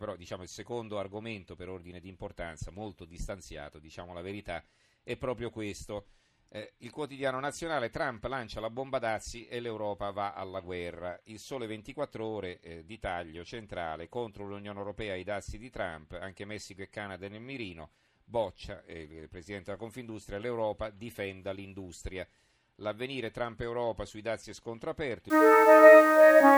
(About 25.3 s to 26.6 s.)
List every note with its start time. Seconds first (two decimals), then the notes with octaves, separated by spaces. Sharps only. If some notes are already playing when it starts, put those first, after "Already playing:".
Already playing: D#4
25.40 A4
25.65 D#4 D#5
25.82 D#5
25.91 D#4
26.16 C#5 D#5
26.33 D#5
26.42 C#4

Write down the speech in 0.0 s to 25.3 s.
però diciamo il secondo argomento per ordine di importanza, molto distanziato, diciamo la verità, è proprio questo. Eh, il quotidiano nazionale Trump lancia la bomba dazi e l'Europa va alla guerra. Il sole 24 ore eh, di taglio centrale contro l'Unione Europea i dazi di Trump, anche Messico e Canada nel mirino. Boccia, eh, il presidente della Confindustria, l'Europa difenda l'industria. L'avvenire Trump-Europa sui dazi è scontro aperto,